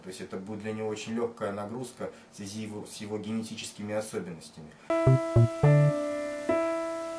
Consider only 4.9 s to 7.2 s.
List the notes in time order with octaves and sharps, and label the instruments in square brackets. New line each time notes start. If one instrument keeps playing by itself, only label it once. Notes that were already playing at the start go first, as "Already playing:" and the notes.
Already playing: [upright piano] E4
[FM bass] C3
A#2
[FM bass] D3 [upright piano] D4
[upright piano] E4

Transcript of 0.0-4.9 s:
То есть это будет для него очень легкая нагрузка в связи с его генетическими особенностями.